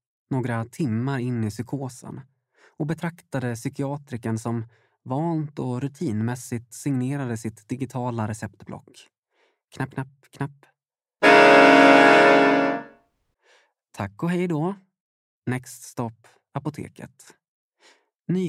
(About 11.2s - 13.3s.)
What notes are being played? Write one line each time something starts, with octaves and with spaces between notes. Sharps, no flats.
C#3 E3 G#3 A#3 C#4 D4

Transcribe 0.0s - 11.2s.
några timmar in i psykosen och betraktade psykiatriken som vant och rutinmässigt signerade sitt digitala receptblock. Knapp, knapp, knapp.